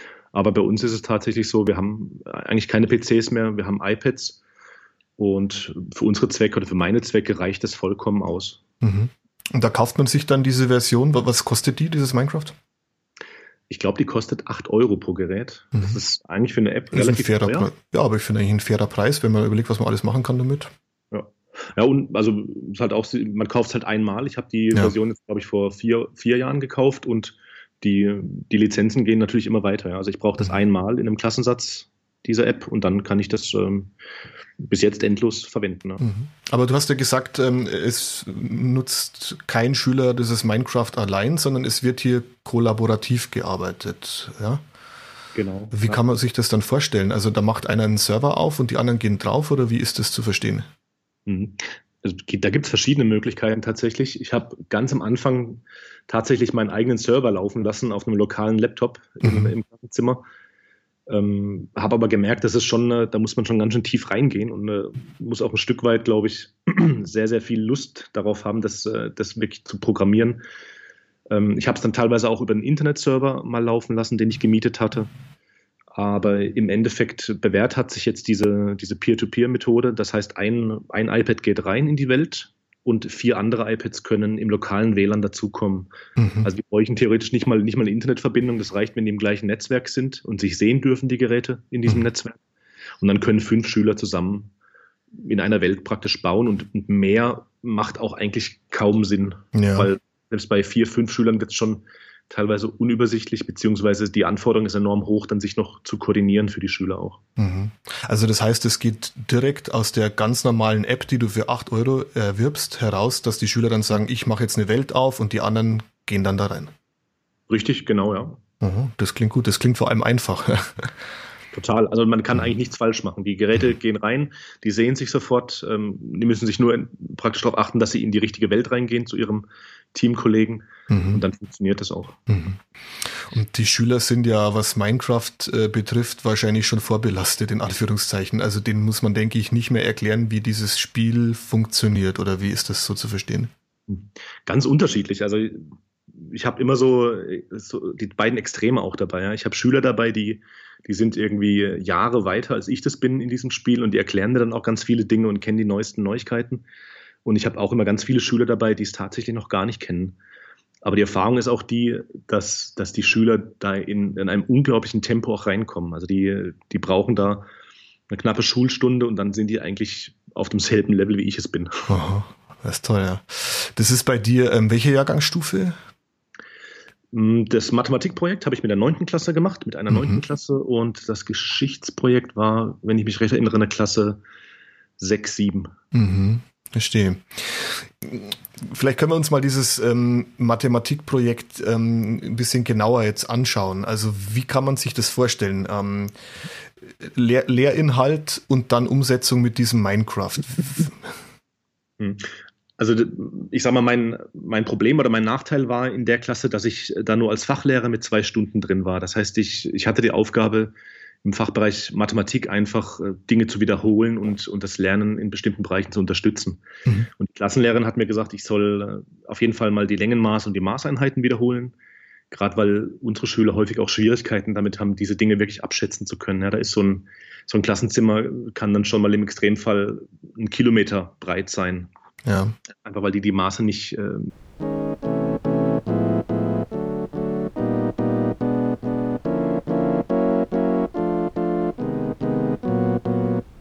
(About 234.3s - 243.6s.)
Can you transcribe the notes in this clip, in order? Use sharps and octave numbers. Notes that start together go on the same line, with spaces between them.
D#3 G#3 C#4
C3 E3 A3 C#4
C3 E3 A3 C#4
A2 F3 G#3 B3 E4
A2 F3 G#3 B3 E4
D3 F#3 A3
D3 F#3 A3
A#2 G3 B3 D#4
A#2 G3 B3 D#4
B2 G#3 B3 D4
B2 G#3 B3 D4
D3 F3 A#3 C#4 E4
D3 F3 A#3 C#4 E4
F#3 A#3 C#4 E4
F#3 A#3 C#4 E4
F3 A3 D4 F4
F3 A3 D4 F4
C3 D#3 G#3 B3
C3 D#3 G#3 B3
A#2 F#3 B3
A#2 F#3 B3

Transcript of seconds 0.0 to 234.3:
Aber bei uns ist es tatsächlich so, wir haben eigentlich keine PCs mehr, wir haben iPads und für unsere Zwecke oder für meine Zwecke reicht das vollkommen aus. Mhm. Und da kauft man sich dann diese Version. Was kostet die, dieses Minecraft? Ich glaube, die kostet 8 Euro pro Gerät. Mhm. Das ist eigentlich für eine App das relativ ein teuer. Ja, aber ich finde eigentlich ein fairer Preis, wenn man überlegt, was man alles machen kann damit. Ja. Ja, und also halt auch, man kauft es halt einmal. Ich habe die ja. Version jetzt, glaube ich, vor vier, vier Jahren gekauft und die, die Lizenzen gehen natürlich immer weiter. Ja. Also ich brauche das mhm. einmal in einem Klassensatz dieser App und dann kann ich das ähm, bis jetzt endlos verwenden. Ne? Aber du hast ja gesagt, ähm, es nutzt kein Schüler dieses Minecraft allein, sondern es wird hier kollaborativ gearbeitet. Ja? Genau. Wie ja. kann man sich das dann vorstellen? Also da macht einer einen Server auf und die anderen gehen drauf oder wie ist das zu verstehen? Mhm. Also, da gibt es verschiedene Möglichkeiten tatsächlich. Ich habe ganz am Anfang tatsächlich meinen eigenen Server laufen lassen auf einem lokalen Laptop mhm. im, im Klassenzimmer ähm, habe aber gemerkt, das ist schon, äh, da muss man schon ganz schön tief reingehen und äh, muss auch ein Stück weit, glaube ich, sehr, sehr viel Lust darauf haben, das, äh, das wirklich zu programmieren. Ähm, ich habe es dann teilweise auch über einen Internetserver mal laufen lassen, den ich gemietet hatte. Aber im Endeffekt bewährt hat sich jetzt diese, diese Peer-to-Peer-Methode. Das heißt, ein, ein iPad geht rein in die Welt und vier andere iPads können im lokalen WLAN dazukommen. Mhm. Also die bräuchten theoretisch nicht mal, nicht mal eine Internetverbindung. Das reicht, wenn die im gleichen Netzwerk sind und sich sehen dürfen, die Geräte in diesem mhm. Netzwerk. Und dann können fünf Schüler zusammen in einer Welt praktisch bauen und, und mehr macht auch eigentlich kaum Sinn. Ja. Weil selbst bei vier, fünf Schülern wird es schon teilweise unübersichtlich, beziehungsweise die Anforderung ist enorm hoch, dann sich noch zu koordinieren für die Schüler auch. Mhm. Also das heißt, es geht direkt aus der ganz normalen App, die du für acht Euro erwirbst, heraus, dass die Schüler dann sagen, ich mache jetzt eine Welt auf und die anderen gehen dann da rein. Richtig, genau, ja. Mhm, das klingt gut, das klingt vor allem einfach. Total. Also man kann eigentlich nichts falsch machen. Die Geräte gehen rein, die sehen sich sofort, ähm, die müssen sich nur praktisch darauf achten, dass sie in die richtige Welt reingehen zu ihrem Teamkollegen mhm. und dann funktioniert das auch. Mhm. Und die Schüler sind ja, was Minecraft äh, betrifft, wahrscheinlich schon vorbelastet, in Anführungszeichen. Also denen muss man, denke ich, nicht mehr erklären, wie dieses Spiel funktioniert oder wie ist das so zu verstehen? Ganz unterschiedlich. Also ich habe immer so, so, die beiden Extreme auch dabei. Ja. Ich habe Schüler dabei, die die sind irgendwie Jahre weiter, als ich das bin in diesem Spiel und die erklären mir dann auch ganz viele Dinge und kennen die neuesten Neuigkeiten. Und ich habe auch immer ganz viele Schüler dabei, die es tatsächlich noch gar nicht kennen. Aber die Erfahrung ist auch die, dass, dass die Schüler da in, in einem unglaublichen Tempo auch reinkommen. Also die, die brauchen da eine knappe Schulstunde und dann sind die eigentlich auf demselben Level, wie ich es bin. Aha, das ist toll, ja. Das ist bei dir, ähm, welche Jahrgangsstufe? Mm, das Mathematikprojekt habe ich mit der neunten Klasse gemacht, mit einer neunten mhm. Klasse und das Geschichtsprojekt war, wenn ich mich recht erinnere, eine Klasse 6, 7. Mhm. Verstehe. Vielleicht können wir uns mal dieses ähm, Mathematikprojekt ähm, ein bisschen genauer jetzt anschauen. Also wie kann man sich das vorstellen? Ähm, Lehr Lehrinhalt und dann Umsetzung mit diesem Minecraft. Also ich sag mal, mein, mein Problem oder mein Nachteil war in der Klasse, dass ich da nur als Fachlehrer mit zwei Stunden drin war. Das heißt, ich, ich hatte die Aufgabe, im Fachbereich Mathematik einfach äh, Dinge zu wiederholen und, und das Lernen in bestimmten Bereichen zu unterstützen. Mhm. Und die Klassenlehrerin hat mir gesagt, ich soll äh, auf jeden Fall mal die Längenmaß und die Maßeinheiten wiederholen. Gerade weil unsere Schüler häufig auch Schwierigkeiten damit haben, diese Dinge wirklich abschätzen zu können. Ja, da ist so ein, so ein Klassenzimmer, kann dann schon mal im Extremfall ein Kilometer breit sein. Ja. Einfach weil die die Maße nicht, äh,